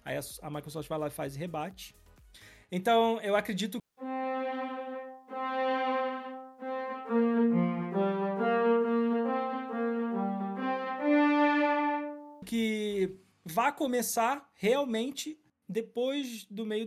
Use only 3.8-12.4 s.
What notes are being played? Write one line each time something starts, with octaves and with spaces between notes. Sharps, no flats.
C4
C4
C4
A#3
F3
G3
A#3
A#3
C4
A#3
G3
C4
D4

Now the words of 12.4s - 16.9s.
que vai começar realmente depois do meio